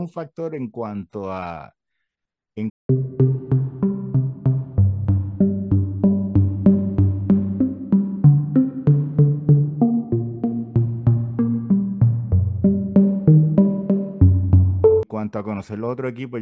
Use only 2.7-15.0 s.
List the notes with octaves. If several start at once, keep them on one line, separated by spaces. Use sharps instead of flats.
C3
C3
C3
G3
C3
C3
G2
G2
G3
G2
G3
G2
G3
G2
G3
C4
G3
D3
C4
D3
D3
D3
A#3
A#2
A#3
A#2
A#2
A#3
G3
A#2
F#2
G3
G3
D#3
G3
G3
F#2
F#2
A4